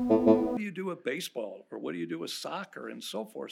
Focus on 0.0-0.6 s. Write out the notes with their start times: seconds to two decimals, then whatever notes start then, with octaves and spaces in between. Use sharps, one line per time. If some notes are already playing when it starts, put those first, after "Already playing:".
Already playing: B3
0.10 A2
0.26 A2